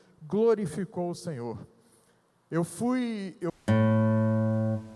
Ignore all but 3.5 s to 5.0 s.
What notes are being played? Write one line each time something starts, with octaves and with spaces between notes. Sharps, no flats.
A2